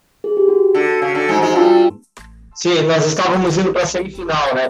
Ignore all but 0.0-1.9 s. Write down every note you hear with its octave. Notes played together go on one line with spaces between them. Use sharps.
G#4
G4
F#4
D3
C#3
D3
G#2 G#3
G#2 G#3 F#4
G2 G3 F4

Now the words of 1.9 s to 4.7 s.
Mano. Sim, nós estávamos indo para a semifinal, né?